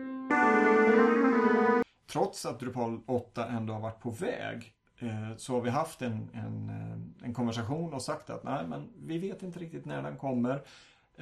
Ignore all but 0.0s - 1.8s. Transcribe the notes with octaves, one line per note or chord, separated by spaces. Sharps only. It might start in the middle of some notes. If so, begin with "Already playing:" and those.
Already playing: C4
B3 D4
A3
G#3
A3
A3
A#3
B3
A#3 C4
D#4
C#4
C4
A3 B3
G#3
A#3
A#3